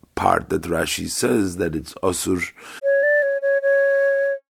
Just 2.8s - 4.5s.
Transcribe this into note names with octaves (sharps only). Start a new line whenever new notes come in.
C#5
D5
C#5
C#5
C#5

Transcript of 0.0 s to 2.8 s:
part that Rashi says that it's Asur